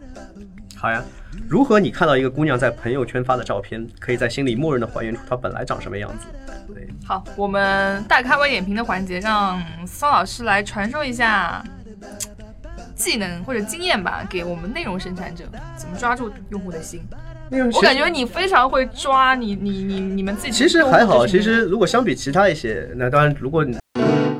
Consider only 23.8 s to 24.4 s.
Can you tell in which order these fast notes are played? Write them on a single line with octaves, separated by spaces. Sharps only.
B2 A3 D3 D#3 B3